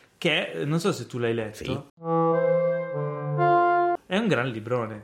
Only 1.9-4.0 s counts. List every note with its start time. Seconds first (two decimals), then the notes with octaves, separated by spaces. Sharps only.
2.00 E3
2.33 C5
2.92 D3
3.39 F4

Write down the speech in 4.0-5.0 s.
è un gran librone.